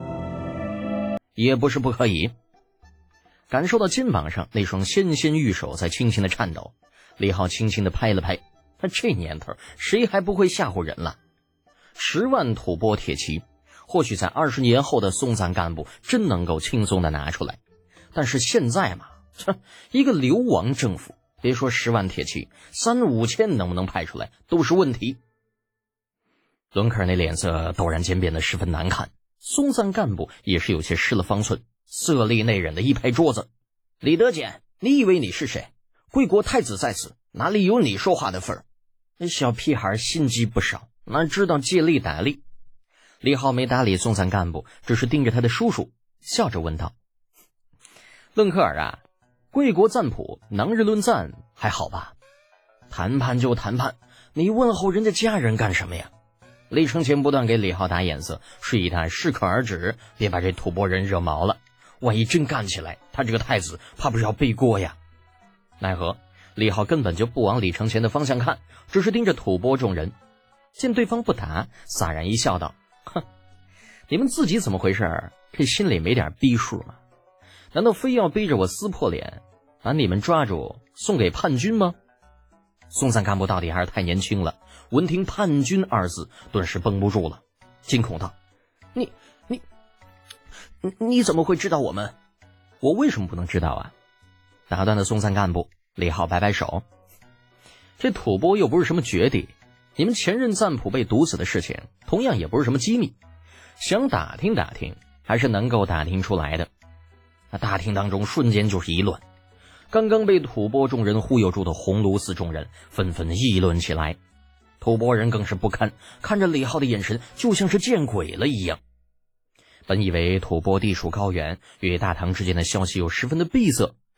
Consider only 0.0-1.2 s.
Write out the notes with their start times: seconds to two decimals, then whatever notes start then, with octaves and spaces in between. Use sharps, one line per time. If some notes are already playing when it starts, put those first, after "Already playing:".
Already playing: E2 C3 E5
0.08 F1 D5
0.34 E2 C3
0.57 G#2
0.81 G#3 C4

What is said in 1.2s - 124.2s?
也不是不可以。感受到肩膀上那双纤纤玉手在轻轻的颤抖，李浩轻轻的拍了拍。他这年头，谁还不会吓唬人了？十万吐蕃铁骑，或许在二十年后的松赞干部真能够轻松的拿出来。但是现在嘛，这一个流亡政府，别说十万铁骑，三五千能不能派出来都是问题。伦克尔那脸色陡然间变得十分难看，松赞干部也是有些失了方寸，色厉内荏的一拍桌子：“李德简，你以为你是谁？贵国太子在此，哪里有你说话的份儿？”那小屁孩心机不少，哪知道借力打力？李浩没搭理松散干部，只是盯着他的叔叔，笑着问道：“论克尔啊，贵国赞普，囊日论赞还好吧？谈判就谈判，你问候人家家人干什么呀？”李承乾不断给李浩打眼色，示意他适可而止，别把这吐蕃人惹毛了。万一真干起来，他这个太子怕不是要背锅呀？奈何？李浩根本就不往李承乾的方向看，只是盯着吐蕃众人。见对方不答，洒然一笑，道：“哼，你们自己怎么回事？这心里没点逼数吗？难道非要逼着我撕破脸，把你们抓住送给叛军吗？”松散干部到底还是太年轻了，闻听“叛军”二字，顿时绷不住了，惊恐道：“你、你、你你怎么会知道我们？我为什么不能知道啊？”打断的松散干部。李浩摆摆手，这吐蕃又不是什么绝地，你们前任赞普被毒死的事情，同样也不是什么机密，想打听打听，还是能够打听出来的。那大厅当中瞬间就是一乱，刚刚被吐蕃众人忽悠住的鸿胪寺众人纷纷议论起来，吐蕃人更是不堪，看着李浩的眼神就像是见鬼了一样。本以为吐蕃地处高原，与大唐之间的消息又十分的闭塞。